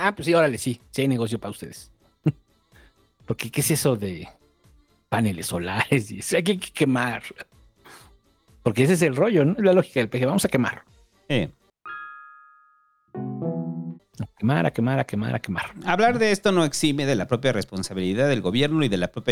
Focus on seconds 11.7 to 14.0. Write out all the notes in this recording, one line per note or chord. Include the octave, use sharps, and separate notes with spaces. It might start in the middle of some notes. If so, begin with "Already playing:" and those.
D#6 F6 G#6
C3 G#3 F#4
E3 F3 B3